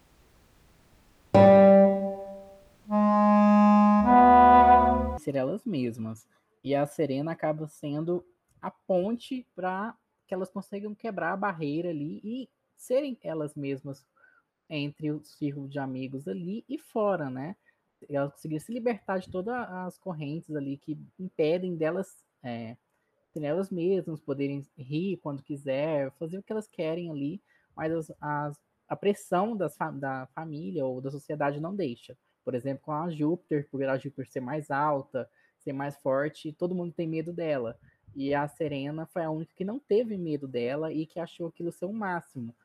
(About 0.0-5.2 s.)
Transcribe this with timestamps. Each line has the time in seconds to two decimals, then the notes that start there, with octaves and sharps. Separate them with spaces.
1.34 G3
2.87 G#3
4.03 D2 B3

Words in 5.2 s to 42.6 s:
ser elas mesmas. E a Serena acaba sendo a ponte para que elas consigam quebrar a barreira ali e serem elas mesmas entre o círculo de amigos ali e fora, né? ela conseguir se libertar de todas as correntes ali que impedem delas é, elas mesmas, poderem rir quando quiser, fazer o que elas querem ali, mas as, as, a pressão das, da família ou da sociedade não deixa. Por exemplo, com a Júpiter, por a Júpiter ser mais alta, ser mais forte, todo mundo tem medo dela. E a Serena foi a única que não teve medo dela e que achou aquilo ser o um máximo.